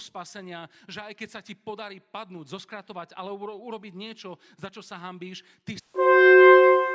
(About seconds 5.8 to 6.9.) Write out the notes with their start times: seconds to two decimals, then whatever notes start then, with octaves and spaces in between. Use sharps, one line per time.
5.97 F#4 C5